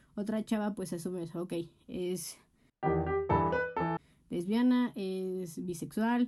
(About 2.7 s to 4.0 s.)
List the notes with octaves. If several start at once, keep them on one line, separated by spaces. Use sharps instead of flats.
E2 D#3 G4
G4
G2 E3 A4
B4
E3 A4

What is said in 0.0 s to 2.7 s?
otra chava, pues asumes, ok, es